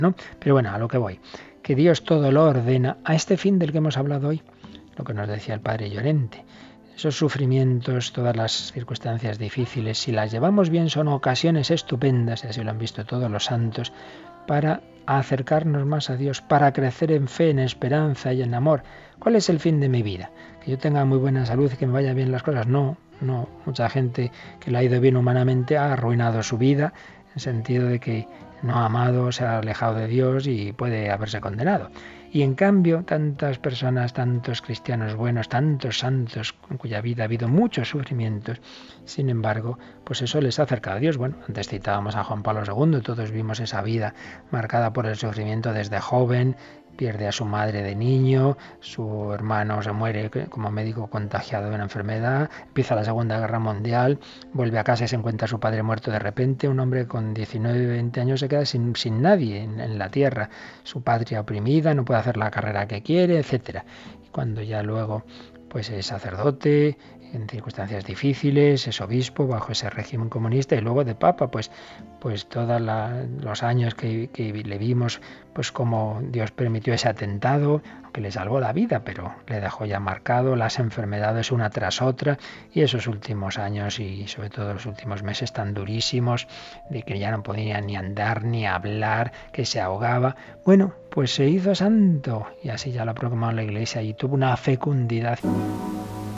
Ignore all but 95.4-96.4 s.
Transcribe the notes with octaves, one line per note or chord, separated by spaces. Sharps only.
G#2 F#3 B3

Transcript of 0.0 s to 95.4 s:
¿no? Pero bueno, a lo que voy, que Dios todo lo ordena a este fin del que hemos hablado hoy, lo que nos decía el Padre Llorente esos sufrimientos, todas las circunstancias difíciles, si las llevamos bien, son ocasiones estupendas, y así lo han visto todos los santos, para acercarnos más a Dios, para crecer en fe, en esperanza y en amor. ¿Cuál es el fin de mi vida? ¿Que yo tenga muy buena salud y que me vaya bien las cosas? No, no. Mucha gente que le ha ido bien humanamente ha arruinado su vida en sentido de que no ha amado, se ha alejado de Dios y puede haberse condenado. Y en cambio, tantas personas, tantos cristianos buenos, tantos santos en cuya vida ha habido muchos sufrimientos, sin embargo, pues eso les ha acercado a Dios. Bueno, antes citábamos a Juan Pablo II, todos vimos esa vida marcada por el sufrimiento desde joven, pierde a su madre de niño, su hermano se muere como médico contagiado de una enfermedad, empieza la Segunda Guerra Mundial, vuelve a casa y se encuentra a su padre muerto de repente, un hombre con 19, 20 años se queda sin, sin nadie en, en, la tierra, su patria oprimida, no puede hacer la carrera que quiere, etc. Y cuando ya luego pues es sacerdote, en circunstancias difíciles, es obispo bajo ese régimen comunista y luego de papa, pues, pues todos los años que, que, le vimos, pues como Dios permitió ese atentado, aunque le salvó la vida, pero le dejó ya marcado las enfermedades una tras otra y esos últimos años y sobre todo los últimos meses tan durísimos, de que ya no podía ni andar ni hablar, que se ahogaba. Bueno, pues se hizo santo y así ya lo ha proclamado la iglesia y tuvo una fecundidad